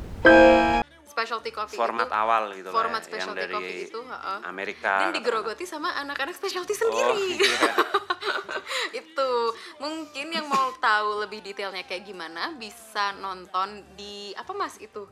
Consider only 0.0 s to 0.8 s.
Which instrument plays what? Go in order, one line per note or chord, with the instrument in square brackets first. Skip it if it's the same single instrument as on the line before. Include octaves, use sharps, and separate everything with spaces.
[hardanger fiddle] A#3 G#5 [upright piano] E4 G6 [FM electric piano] C5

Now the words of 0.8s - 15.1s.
specialty coffee format itu awal gitu lah format ya, yang specialty dari coffee itu ha-ha. Amerika. Dan digerogoti sama anak-anak specialty oh sendiri. iya. itu. Mungkin yang mau tahu lebih detailnya kayak gimana bisa nonton di apa mas itu?